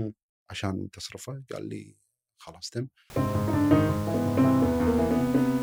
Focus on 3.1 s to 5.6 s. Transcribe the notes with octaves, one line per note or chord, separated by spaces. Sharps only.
G#2 C3 C4
G#2
D#4
G#2 D3 D4
G#2 D#3 D#4
G#2
E3
B3
G#2
C3 C4
E3
E2 B3
E2
A#3
E3
B3
C3
C3 B3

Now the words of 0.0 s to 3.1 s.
عشان تصرفه قال لي خلاص تم